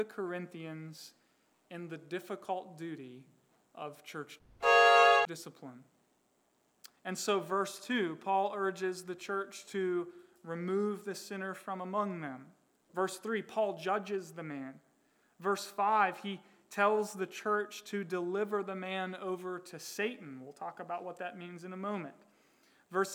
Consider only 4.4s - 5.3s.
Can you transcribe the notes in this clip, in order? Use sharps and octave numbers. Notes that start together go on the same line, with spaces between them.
G#4 A#4 C#5 F5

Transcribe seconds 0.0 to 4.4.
Corinthians in the difficult duty of church